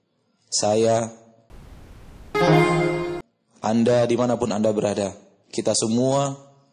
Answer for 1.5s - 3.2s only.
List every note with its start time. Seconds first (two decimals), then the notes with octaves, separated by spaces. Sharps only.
2.35 G#4
2.41 F3
2.47 D#3
2.53 F4